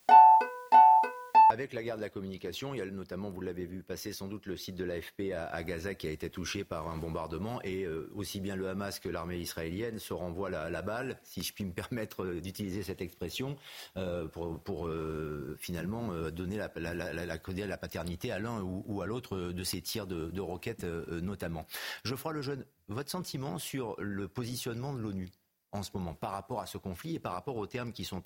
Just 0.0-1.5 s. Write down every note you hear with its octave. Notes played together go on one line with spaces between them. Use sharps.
F#5 A5
B4
F#5 A5
B4
A5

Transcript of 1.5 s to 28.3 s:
Avec la guerre de la communication, il y a notamment, vous l'avez vu passer sans doute, le site de l'AFP à, à, Gaza qui a été touché par un bombardement. Et euh, aussi bien le Hamas que l'armée israélienne se renvoient la, la, balle, si je puis me permettre d'utiliser cette expression, euh, pour, pour euh, finalement euh, donner la, la, la, paternité à l'un ou, ou, à l'autre de ces tirs de, de roquettes euh, notamment. Geoffroy Lejeune, votre sentiment sur le positionnement de l'ONU? En ce moment par rapport à ce conflit et par rapport aux termes qui sont